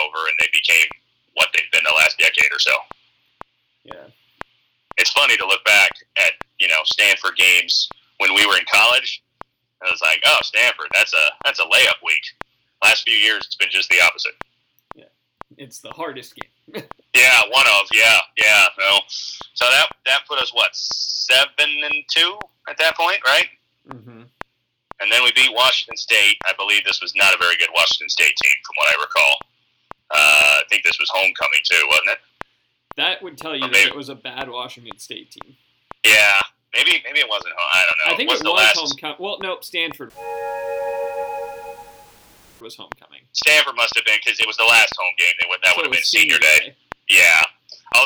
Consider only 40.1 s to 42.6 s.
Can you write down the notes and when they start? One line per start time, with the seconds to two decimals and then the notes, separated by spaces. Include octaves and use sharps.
40.16 A#4 C#5 G#5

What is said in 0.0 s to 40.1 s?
over, and they became what they've been the last decade or so. Yeah. It's funny to look back at you know Stanford games when we were in college. And I was like, oh, Stanford, that's a that's a layup week. Last few years, it's been just the opposite. Yeah, it's the hardest game. Yeah, one of yeah, yeah. No, so that that put us what seven and two at that point, right? hmm And then we beat Washington State. I believe this was not a very good Washington State team, from what I recall. Uh, I think this was homecoming too, wasn't it? That would tell you that it was a bad Washington State team. Yeah, maybe maybe it wasn't. home. I don't know. I think it was it the was last homecoming. Well, no, Stanford